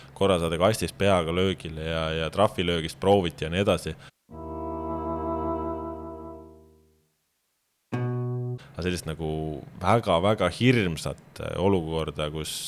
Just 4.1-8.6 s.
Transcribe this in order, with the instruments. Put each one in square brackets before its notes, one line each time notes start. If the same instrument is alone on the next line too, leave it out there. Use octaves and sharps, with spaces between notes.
[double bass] D#2 E4
[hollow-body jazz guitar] B2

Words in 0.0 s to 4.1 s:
korra saada kastist peaga löögile ja, ja trahvilöögist prooviti ja nii edasi.